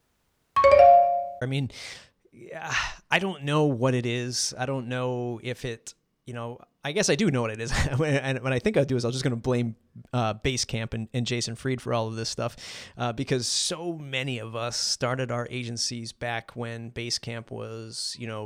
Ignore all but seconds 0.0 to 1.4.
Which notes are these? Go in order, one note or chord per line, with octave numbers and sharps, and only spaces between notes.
C#6
C#5
D5
F5